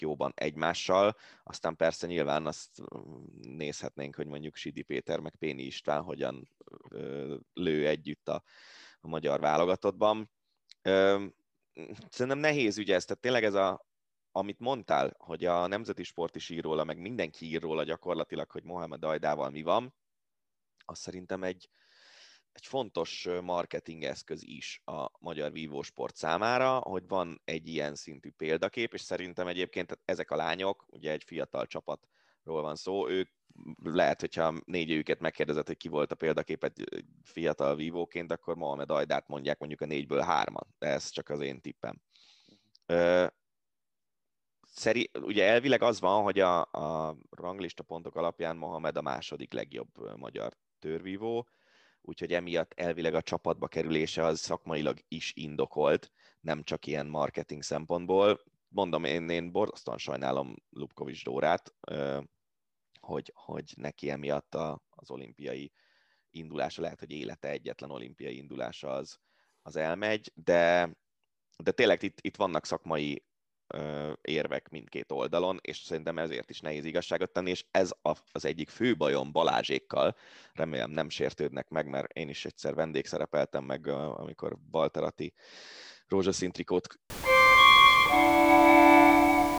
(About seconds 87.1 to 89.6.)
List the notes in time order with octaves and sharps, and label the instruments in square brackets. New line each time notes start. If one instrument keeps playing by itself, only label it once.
[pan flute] C5 [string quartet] C6 D6
[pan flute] C#6
[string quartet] D4 E4 [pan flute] F#5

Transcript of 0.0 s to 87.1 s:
jóban egymással. Aztán persze nyilván azt nézhetnénk, hogy mondjuk Sidi Péter meg Péni István hogyan lő együtt a, a magyar válogatottban szerintem nehéz ügy ez, tehát tényleg ez a, amit mondtál, hogy a Nemzeti Sport is ír róla, meg mindenki ír róla gyakorlatilag, hogy Mohamed Ajdával mi van, az szerintem egy, egy fontos marketing eszköz is a magyar vívósport számára, hogy van egy ilyen szintű példakép, és szerintem egyébként ezek a lányok, ugye egy fiatal csapatról van szó, ők lehet, hogyha négy őket megkérdezett, hogy ki volt a példakép egy fiatal vívóként, akkor Mohamed Ajdát mondják mondjuk a négyből hárman, de ez csak az én tippem. Szeri, ugye elvileg az van, hogy a, a ranglista pontok alapján Mohamed a második legjobb magyar törvívó, úgyhogy emiatt elvileg a csapatba kerülése az szakmailag is indokolt, nem csak ilyen marketing szempontból. Mondom, én, én borzasztóan sajnálom Lubkovics Dórát, hogy, hogy neki emiatt a, az olimpiai indulása, lehet, hogy élete egyetlen olimpiai indulása az, az elmegy, de, de tényleg itt, itt vannak szakmai érvek mindkét oldalon, és szerintem ezért is nehéz igazságot tenni, és ez az egyik fő bajom Balázsékkal, remélem nem sértődnek meg, mert én is egyszer vendégszerepeltem meg, amikor Balterati rózsaszín trikót